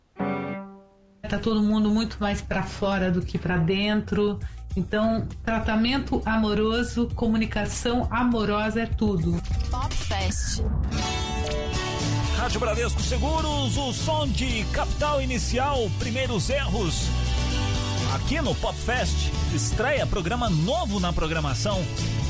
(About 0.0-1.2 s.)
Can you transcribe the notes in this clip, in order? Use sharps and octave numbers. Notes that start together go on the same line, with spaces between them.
F#2 C#3 F#3 G3 B3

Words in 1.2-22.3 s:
Tá todo mundo muito mais para fora do que para dentro. Então, tratamento amoroso, comunicação amorosa é tudo. Pop Fest. Rádio Bradesco Seguros, o som de Capital Inicial, primeiros erros. Aqui no Pop Fest, estreia programa novo na programação